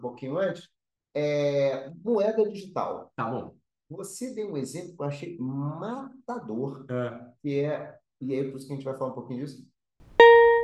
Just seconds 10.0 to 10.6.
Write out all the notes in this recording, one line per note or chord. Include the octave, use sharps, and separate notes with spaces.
A#4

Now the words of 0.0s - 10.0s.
pouquinho antes. É, moeda digital. Tá bom. Você deu um exemplo que eu achei matador, é. que é, e aí por isso que a gente vai falar um pouquinho disso,